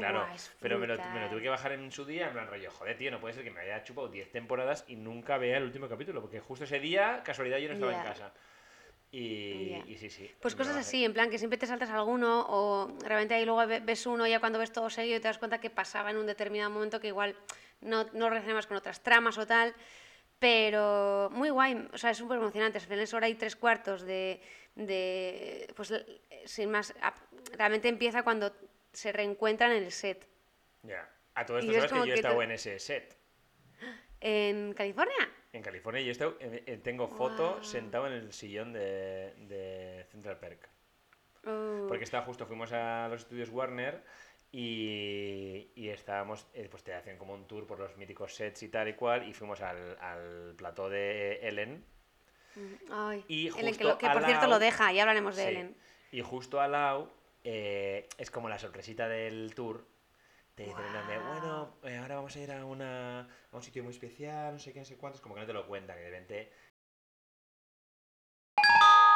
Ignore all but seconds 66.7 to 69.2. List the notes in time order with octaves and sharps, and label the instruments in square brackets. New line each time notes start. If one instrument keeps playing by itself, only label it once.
[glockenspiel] G#5
G#6
A#5
A5
D#6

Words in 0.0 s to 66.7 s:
claro. Buah, pero me lo, me lo tuve que bajar en su día, en plan rollo, joder, tío, no puede ser que me haya chupado 10 temporadas y nunca vea el último capítulo, porque justo ese día, casualidad, yo no estaba en Ya. casa. Y, Ya. y sí, sí. Pues cosas así, en plan que siempre te saltas alguno o realmente ahí luego ve- ves uno ya cuando ves todo seguido y te das cuenta que pasaba en un determinado momento que igual no, no relacionabas con otras tramas o tal. Pero muy guay, o sea, es súper emocionante. Al final es hora y tres cuartos de. de pues sin más. Realmente empieza cuando se reencuentran en el set. Ya. A todo esto sabes que yo he estado te- en ese set. ¿En California? En California y he estado, eh, eh, tengo foto sentado en el sillón de, de Central Perk. Oh, Porque está justo, fuimos a los estudios Warner y, y estábamos, eh, pues te hacen como un tour por los míticos sets y tal y cual, y fuimos al, al plató de Ellen. ay. y Ellen, que, justo lo- que por cierto lo deja, ya hablaremos de Sí. Ellen. Y justo al lado eh, es como la sorpresita del tour. Te dicen en plan de, Guau. bueno, eh, ahora vamos a ir a, una, a un sitio muy especial, no sé qué, no sé cuántos, como que no te lo cuentan, que de repente,